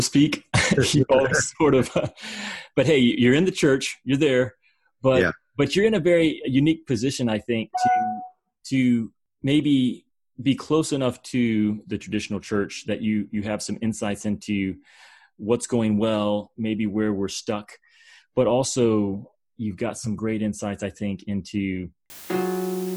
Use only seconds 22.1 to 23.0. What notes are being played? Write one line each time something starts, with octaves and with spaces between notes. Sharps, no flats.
F#3 F4 G#4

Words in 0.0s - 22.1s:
speak. you always sort of, but hey, you're in the church, you're there, but yeah. but you're in a very unique position, I think, to to maybe be close enough to the traditional church that you you have some insights into what's going well, maybe where we're stuck, but also you've got some great insights, I think, into